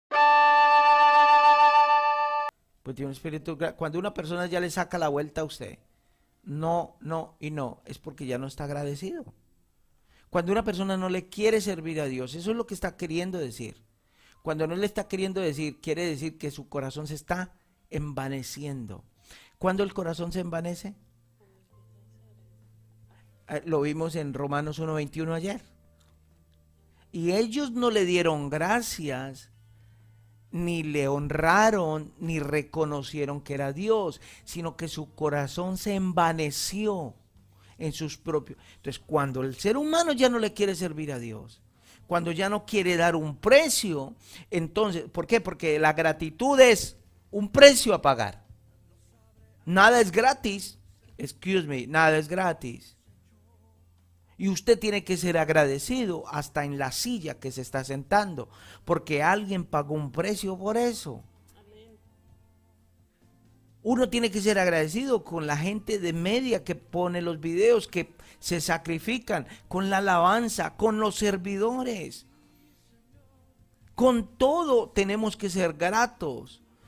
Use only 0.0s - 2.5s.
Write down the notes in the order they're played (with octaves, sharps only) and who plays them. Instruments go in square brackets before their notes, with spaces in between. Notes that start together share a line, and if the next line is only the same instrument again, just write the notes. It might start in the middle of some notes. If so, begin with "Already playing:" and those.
[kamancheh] D5 A5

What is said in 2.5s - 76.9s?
Pues tiene un espíritu. Cuando una persona ya le saca la vuelta a usted, no, no y no, es porque ya no está agradecido. Cuando una persona no le quiere servir a Dios, eso es lo que está queriendo decir. Cuando no le está queriendo decir, quiere decir que su corazón se está envaneciendo. ¿Cuándo el corazón se envanece? Eh, lo vimos en Romanos 1.21 ayer. Y ellos no le dieron gracias, ni le honraron, ni reconocieron que era Dios, sino que su corazón se envaneció en sus propios. Entonces, cuando el ser humano ya no le quiere servir a Dios, cuando ya no quiere dar un precio, entonces, ¿por qué? Porque la gratitud es un precio a pagar. Nada es gratis. Excuse me, nada es gratis. Y usted tiene que ser agradecido hasta en la silla que se está sentando, porque alguien pagó un precio por eso. Uno tiene que ser agradecido con la gente de media que pone los videos, que se sacrifican, con la alabanza, con los servidores. Con todo tenemos que ser gratos.